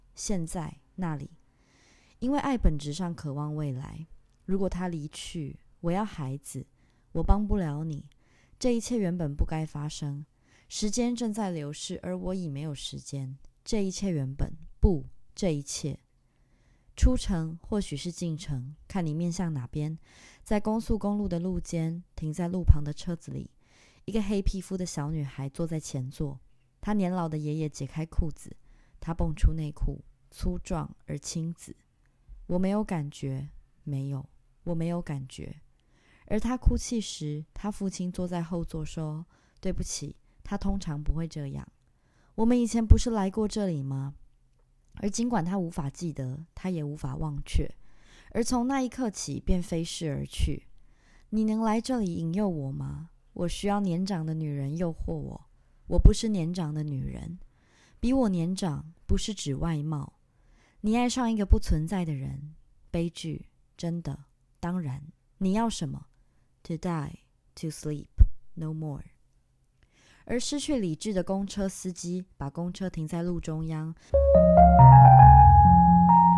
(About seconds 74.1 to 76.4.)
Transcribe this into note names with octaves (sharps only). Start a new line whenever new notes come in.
C#2 C#5
F3 D#5
C#2 F5
C3 A#5
G#5
C3 G5
C#2 G#5
F2
F3
F3
F3 A#5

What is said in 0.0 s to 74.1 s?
现在那里。因为爱本质上渴望未来。如果他离去，我要孩子，我帮不了你。这一切原本不该发生。时间正在流逝，而我已没有时间。这一切原本不，这一切。出城或许是进城，看你面向哪边。在高速公路的路肩，停在路旁的车子里，一个黑皮肤的小女孩坐在前座。她年老的爷爷解开裤子，她蹦出内裤，粗壮而青紫。我没有感觉，没有，我没有感觉。而他哭泣时，他父亲坐在后座说：“对不起，他通常不会这样。我们以前不是来过这里吗？”而尽管他无法记得，他也无法忘却，而从那一刻起便飞逝而去。你能来这里引诱我吗？我需要年长的女人诱惑我。我不是年长的女人，比我年长不是指外貌。你爱上一个不存在的人，悲剧，真的。当然，你要什么？To die, to sleep, no more. 而失去理智的公车司机把公车停在路中央，